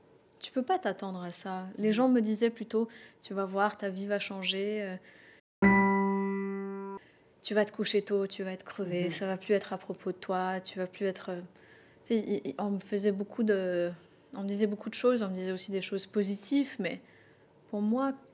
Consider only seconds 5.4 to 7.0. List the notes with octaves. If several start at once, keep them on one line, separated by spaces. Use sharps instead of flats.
G3 B6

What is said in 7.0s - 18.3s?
tu vas te coucher tôt, tu vas être crevé, mhm. ça va plus être à propos de toi, tu vas plus être. Euh, tu sais, on me faisait beaucoup de on me disait beaucoup de choses, on me disait aussi des choses positives, mais pour moi,